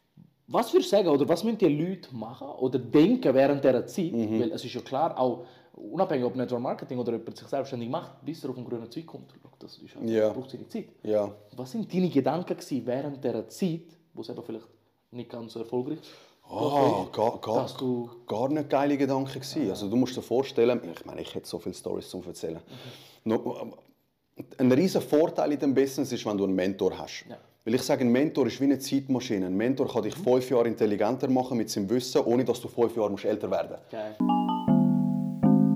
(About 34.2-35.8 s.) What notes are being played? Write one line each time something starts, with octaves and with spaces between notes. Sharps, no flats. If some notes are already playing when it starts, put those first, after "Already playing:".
Already playing: F#3 B3 D4
G#5
A5
D#3 G3 B3
D#3 G#3 C4